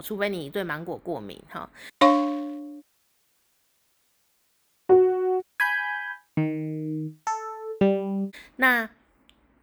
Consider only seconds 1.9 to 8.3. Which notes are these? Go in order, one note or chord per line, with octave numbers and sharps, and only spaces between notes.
D4 C#5 F5 C#6
F#4
G#5 B5 G6
D#3
A4
G3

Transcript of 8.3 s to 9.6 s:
那